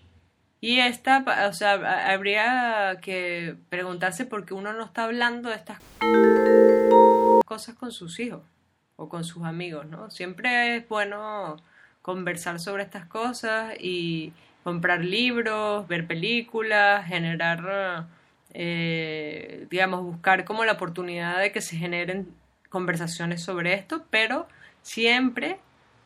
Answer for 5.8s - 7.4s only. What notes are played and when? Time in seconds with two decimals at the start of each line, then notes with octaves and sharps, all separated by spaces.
6.01 A3 E4 A#4
6.14 G4
6.24 A4
6.36 C5
6.46 A#4
6.69 C5
6.91 A#5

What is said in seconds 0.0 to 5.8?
Y esta, o sea, habría que preguntarse por qué uno no está hablando de estas